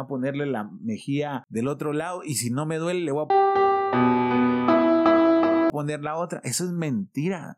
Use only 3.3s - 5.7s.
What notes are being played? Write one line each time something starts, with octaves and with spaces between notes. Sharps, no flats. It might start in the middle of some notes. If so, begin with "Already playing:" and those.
Already playing: G4
G4
B2
B3
E4
E4
E4